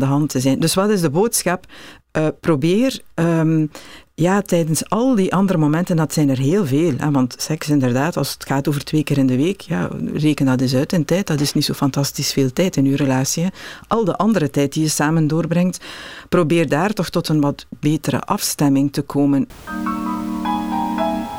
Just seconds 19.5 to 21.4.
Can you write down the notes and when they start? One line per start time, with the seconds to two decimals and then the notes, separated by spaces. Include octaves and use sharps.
19.67 G3 A#3 D#4 D#6 G6
19.86 C#6 E6
20.06 B5 D#6
20.45 G#5 B5
20.72 G5 A#5
20.98 E5 G#5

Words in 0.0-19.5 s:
de hand te zijn. Dus wat is de boodschap? Uh, probeer um, ja, tijdens al die andere momenten, dat zijn er heel veel. Hè, want seks inderdaad, als het gaat over twee keer in de week, ja, reken dat eens uit in tijd. Dat is niet zo fantastisch veel tijd in uw relatie. Al de andere tijd die je samen doorbrengt, probeer daar toch tot een wat betere afstemming te komen.